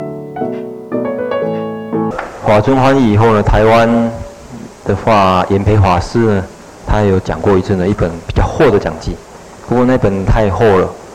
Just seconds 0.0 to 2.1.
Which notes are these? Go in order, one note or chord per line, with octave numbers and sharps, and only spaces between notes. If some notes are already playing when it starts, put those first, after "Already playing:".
Already playing: D3 F#3 A3 E5
F#5
B2 F#3 A3 E5
B2 F#3 A3 D5
C#5
B4
C#5
A2 E3 A3
A2 E3 A3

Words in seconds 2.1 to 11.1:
华尊翻译以后呢，台湾的话，严培法师呢。”他有讲过一次呢，一本比较厚的讲记，不过那本太厚了，